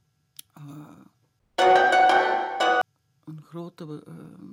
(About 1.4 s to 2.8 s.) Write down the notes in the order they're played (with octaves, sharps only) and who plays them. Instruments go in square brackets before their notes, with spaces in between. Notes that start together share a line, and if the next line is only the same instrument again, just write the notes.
[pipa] B2 F#3 B3 F#5
G5
F#5
B2 A3 G5
E3 B3 F#5